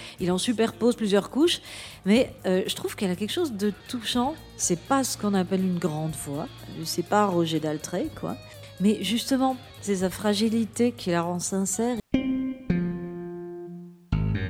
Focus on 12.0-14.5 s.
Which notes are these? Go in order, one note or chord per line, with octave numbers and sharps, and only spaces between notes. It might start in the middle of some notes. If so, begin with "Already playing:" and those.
C4
F3
G#1
F#2